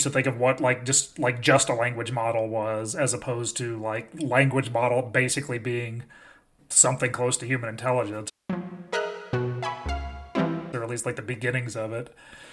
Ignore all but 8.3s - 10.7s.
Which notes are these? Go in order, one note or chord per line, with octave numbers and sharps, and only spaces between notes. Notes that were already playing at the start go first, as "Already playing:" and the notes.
F3 F#3
G#4 A#4 D#5 E5 F6 F#6
B2 F#4
E5 G#5 B5 C#6
C#2 F5
E3 F3 G3 C4 E4